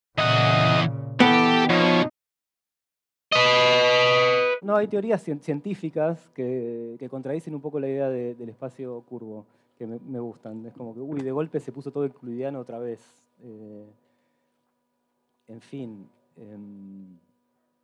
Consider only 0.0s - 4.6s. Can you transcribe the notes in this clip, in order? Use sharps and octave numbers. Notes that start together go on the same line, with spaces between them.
A#2 C#3 E3 D#5 F#5
E3 B3 G4 A4
B2 F3 D#4 C#5
B4 D#5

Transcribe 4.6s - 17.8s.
no, hay teorías científicas que, contradicen un poco la idea del espacio curvo, que me, gustan. Es como que, uy, de golpe se puso todo euclidiano otra vez. Eh, en fin. Em,